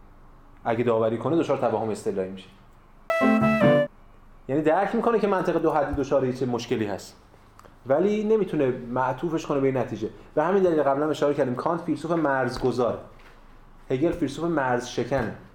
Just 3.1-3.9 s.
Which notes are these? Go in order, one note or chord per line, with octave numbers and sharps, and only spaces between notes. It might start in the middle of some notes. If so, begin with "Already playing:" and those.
Already playing: E5
A3 C4
D2 E5
D3 F3 B3 D5